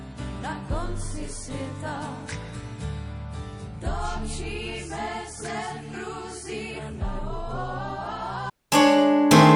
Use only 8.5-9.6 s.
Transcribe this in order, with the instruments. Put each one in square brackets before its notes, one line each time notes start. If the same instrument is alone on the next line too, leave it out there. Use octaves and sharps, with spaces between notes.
[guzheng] G#3 D4 C#5
D#3 G#3 A3 C4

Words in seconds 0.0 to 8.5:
na konci světa, točíme se v kruzích.